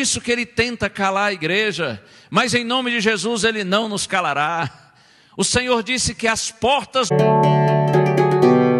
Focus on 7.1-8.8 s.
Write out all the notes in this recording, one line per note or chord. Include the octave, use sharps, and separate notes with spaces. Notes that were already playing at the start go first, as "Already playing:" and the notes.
Already playing: D3 F#3
A3
D3
A3
A4
F#3 G#4
G4
F#3 G#4
F#4
B2 G4